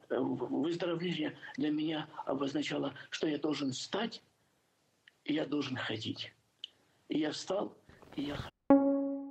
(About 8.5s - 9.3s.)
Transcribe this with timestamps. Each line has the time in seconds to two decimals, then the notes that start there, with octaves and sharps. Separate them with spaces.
8.70 C#4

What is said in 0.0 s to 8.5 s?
выздоровление для меня обозначало, что я должен встать, и я должен ходить. И я встал,